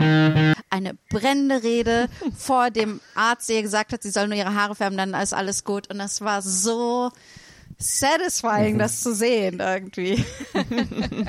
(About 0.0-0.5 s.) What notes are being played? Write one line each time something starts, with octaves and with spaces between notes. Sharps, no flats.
D#3
D#3